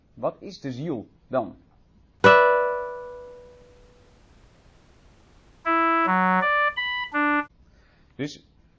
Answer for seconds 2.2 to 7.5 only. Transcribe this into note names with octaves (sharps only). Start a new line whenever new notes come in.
B4 D5 E5
E4
F#3
D5
B5
D4